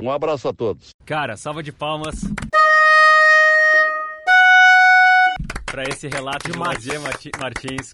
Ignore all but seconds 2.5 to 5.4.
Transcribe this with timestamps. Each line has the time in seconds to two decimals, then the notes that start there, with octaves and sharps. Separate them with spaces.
2.54 D#5
4.27 F#5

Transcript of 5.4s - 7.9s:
para esse relato de Magia Martins.